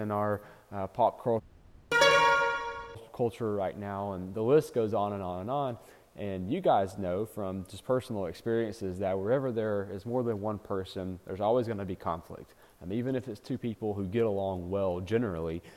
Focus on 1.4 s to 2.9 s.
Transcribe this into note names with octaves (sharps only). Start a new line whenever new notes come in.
A#4
C#5
A#4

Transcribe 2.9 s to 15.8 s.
culture right now, and the list goes on and on and on. And you guys know from just personal experiences that wherever there is more than one person, there's always going to be conflict. Um, even if it's two people who get along well generally,